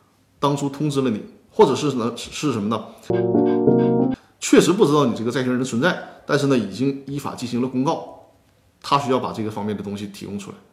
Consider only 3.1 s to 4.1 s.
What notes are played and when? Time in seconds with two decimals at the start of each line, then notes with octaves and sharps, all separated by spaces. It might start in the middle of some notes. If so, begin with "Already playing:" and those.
Already playing: A#2 F#3 A#3
3.34 A#3 D4 F#4 A#4
3.67 C3 F#3 A#3 D#4
3.99 C4